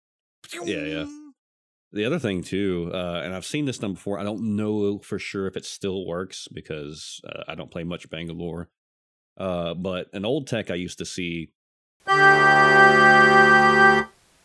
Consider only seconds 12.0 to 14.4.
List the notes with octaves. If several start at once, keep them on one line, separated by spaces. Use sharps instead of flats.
D2 G4 G6